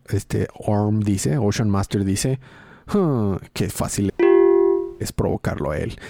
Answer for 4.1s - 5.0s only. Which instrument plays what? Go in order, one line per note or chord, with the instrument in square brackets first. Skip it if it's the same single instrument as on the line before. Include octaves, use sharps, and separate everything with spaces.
[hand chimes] F4 G4